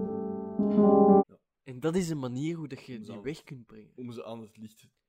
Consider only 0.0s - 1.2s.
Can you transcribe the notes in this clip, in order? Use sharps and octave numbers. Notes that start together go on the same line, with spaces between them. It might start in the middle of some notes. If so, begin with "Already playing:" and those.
Already playing: G3 A3
G#3
G#3
G3
G3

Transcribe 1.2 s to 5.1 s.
En dat is een manier hoe dat je die weg kunt brengen. Om ze aan het licht